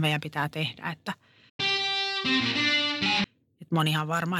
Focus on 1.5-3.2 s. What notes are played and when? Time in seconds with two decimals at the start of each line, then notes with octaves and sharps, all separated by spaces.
1.60 G4
2.25 C4
2.41 A#2
2.56 D4
3.02 G3 G#5